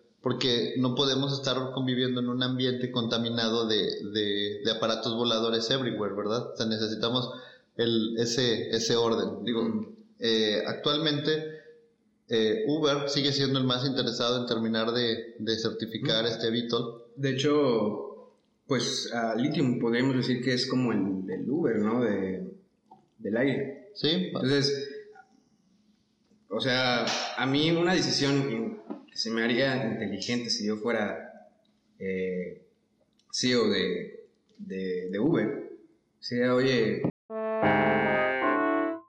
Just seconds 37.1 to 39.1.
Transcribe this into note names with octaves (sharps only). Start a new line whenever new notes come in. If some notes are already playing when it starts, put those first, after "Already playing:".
A3
D2 G#2 C3
D#4 F4 G#4
A2 D4 E4 F#4 C6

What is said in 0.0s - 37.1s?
porque no podemos estar conviviendo en un ambiente contaminado de, de, de aparatos voladores everywhere, ¿verdad? O sea, necesitamos el, ese, ese orden. Digo, eh, actualmente eh, Uber sigue siendo el más interesado en terminar de, de certificar este VTOL. De hecho, pues a Lithium podríamos decir que es como el, el Uber, ¿no? De, del aire. ¿Sí? Entonces, o sea, a mí una decisión que se me haría inteligente si yo fuera eh, CEO de, de, de Uber sería, oye,